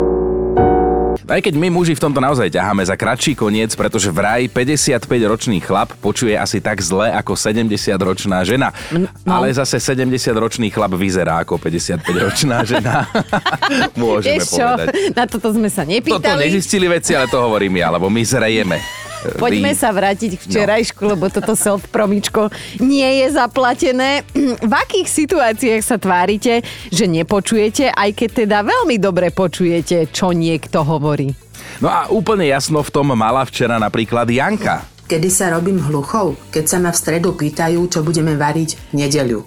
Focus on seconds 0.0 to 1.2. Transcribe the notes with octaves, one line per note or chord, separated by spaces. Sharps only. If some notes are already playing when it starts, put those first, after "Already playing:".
Already playing: A#1 A#2 F#3 A#3
A#1 A#2 F#3 A#3 F#5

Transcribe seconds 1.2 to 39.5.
Aj keď my muži v tomto naozaj ťaháme za kratší koniec, pretože vraj 55-ročný chlap počuje asi tak zle ako 70-ročná žena. no. Ale zase 70-ročný chlap vyzerá ako 55-ročná žena. Môžeme Vieš čo, povedať. na toto sme sa Toto nepýtali. nezistili veci, ale to hovorím ja, lebo my zrejeme. Poďme sa vrátiť k včerajšku, no. lebo toto self-promičko nie je zaplatené. V akých situáciách sa tvárite, že nepočujete, aj keď teda veľmi dobre počujete, čo niekto hovorí? No a úplne jasno v tom mala včera napríklad Janka. Kedy sa robím hluchou? Keď sa ma v stredu pýtajú, čo budeme variť v nedeľu.